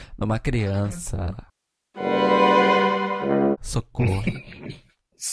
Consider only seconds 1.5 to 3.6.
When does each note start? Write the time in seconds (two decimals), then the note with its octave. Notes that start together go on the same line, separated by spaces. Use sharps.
1.99 F#1 G3 B4 F#5 C6
3.22 C#2